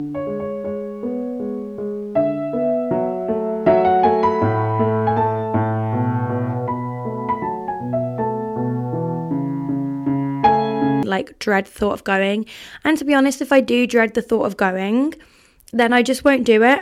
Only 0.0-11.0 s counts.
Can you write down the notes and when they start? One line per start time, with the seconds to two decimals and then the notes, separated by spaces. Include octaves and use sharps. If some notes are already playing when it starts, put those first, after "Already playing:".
Already playing: D3
0.14 C#5
0.27 G#3
0.40 C#5
0.64 G#3 C#5
1.03 B3
1.40 G#3
1.78 G#3
2.15 D3 E5
2.53 B3
2.91 F#3
3.28 A3
3.66 F#3 E5
3.85 F#5
4.03 A3 G#5
4.23 B5
4.41 A2
4.79 A3
5.07 G#5
5.17 A3 A5
5.54 A2
5.92 B2
6.30 B2
6.67 B2 B5
7.05 A3
7.29 B5
7.42 F#3 A5
7.68 G#5
7.80 B2
7.93 E5
8.18 A3 A5
8.56 B2
8.93 E3
9.31 C#3
9.69 C#3
10.06 C#3
10.43 A3 G#5
10.82 C#3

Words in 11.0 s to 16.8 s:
like dread the thought of going. And to be honest, if I do dread the thought of going, then I just won't do it.